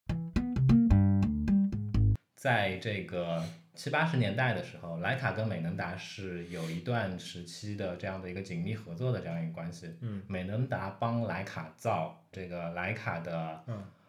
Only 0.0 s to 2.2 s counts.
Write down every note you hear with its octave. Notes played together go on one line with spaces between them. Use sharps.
E3
B3
C3
A#3
G2
D2
G3
G#2
G#1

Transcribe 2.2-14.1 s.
在这个七八十年代的时候，徕卡跟美能达是有一段时期的这样的一个紧密合作的这样一个关系。嗯美能达帮徕卡造这个徕卡的嗯